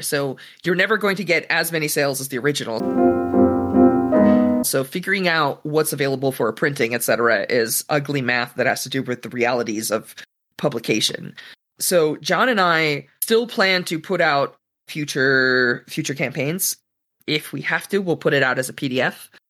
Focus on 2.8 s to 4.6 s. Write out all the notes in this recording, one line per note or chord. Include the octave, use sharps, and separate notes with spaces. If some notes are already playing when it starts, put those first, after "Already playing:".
Already playing: G3 C4 F4
G3 C4 F4
G3 C4 F4
G3 C4 F4
G#3 B3 D#4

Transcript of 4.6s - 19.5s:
So figuring out what's available for printing, etc., is ugly math that has to do with the realities of publication. So John and I still plan to put out future future campaigns. If we have to, we'll put it out as a PDF